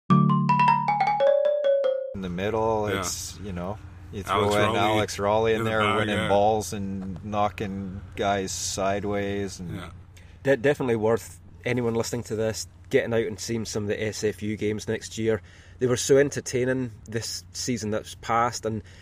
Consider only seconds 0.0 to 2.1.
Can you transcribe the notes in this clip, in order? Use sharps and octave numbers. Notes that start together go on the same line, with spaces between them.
D3 F#3 A3 D6
C6
B5
B5
A#5
G#5
G5
G#5
C#5
D5
D5
C#5
C5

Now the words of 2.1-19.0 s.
in the middle. Yeah. It's you know. You throw Alex in Raleigh Alex Raleigh in in there, back, winning yeah. balls and knocking guys sideways. And Yeah. De- definitely worth anyone listening to this getting out and seeing some of the SFU games next year. They were so entertaining this season that's passed and